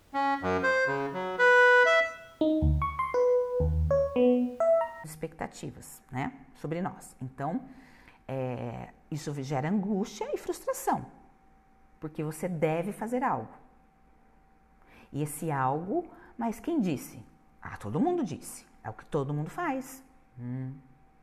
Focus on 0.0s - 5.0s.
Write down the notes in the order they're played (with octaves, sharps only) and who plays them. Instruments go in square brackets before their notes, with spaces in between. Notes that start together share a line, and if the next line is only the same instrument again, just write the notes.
[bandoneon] C#4
F#2
C5
C#3
F#3
B4
E5
[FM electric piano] D#4
D2
C#6
C6
B4
D#2
C#5
B3
E5
A#5